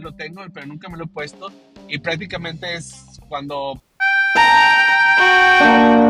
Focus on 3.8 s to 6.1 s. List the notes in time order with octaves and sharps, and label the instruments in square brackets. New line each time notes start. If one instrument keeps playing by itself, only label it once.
[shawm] G5
[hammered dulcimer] A5 [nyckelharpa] A#5
[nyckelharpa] F#4
[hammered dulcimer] A#3 D4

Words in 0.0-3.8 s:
lo tengo, pero nunca me lo he puesto y prácticamente es cuando